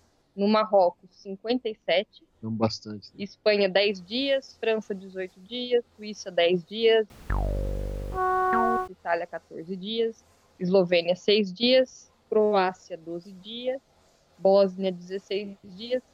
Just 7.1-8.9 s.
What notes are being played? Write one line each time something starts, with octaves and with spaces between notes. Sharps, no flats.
G1
F#4
A#3